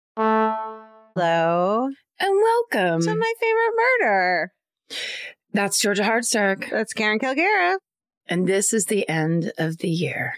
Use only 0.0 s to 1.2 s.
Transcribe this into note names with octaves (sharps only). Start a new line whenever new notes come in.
A3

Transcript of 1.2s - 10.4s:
Hello. And welcome. To my favorite murder. That's Georgia Hardstark. That's Karen Kilgariff. And this is the end of the year.